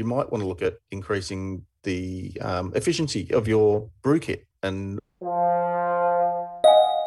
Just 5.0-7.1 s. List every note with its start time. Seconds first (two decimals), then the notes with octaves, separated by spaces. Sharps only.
5.23 F3
6.64 D#5 F5 F#5 G#5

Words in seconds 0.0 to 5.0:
you might want to look at increasing the um, efficiency of your brew kit and